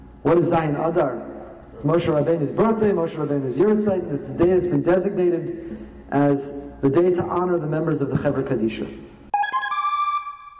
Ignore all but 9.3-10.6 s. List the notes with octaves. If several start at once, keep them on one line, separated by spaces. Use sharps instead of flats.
G#5
G#6
C6
G#6
D6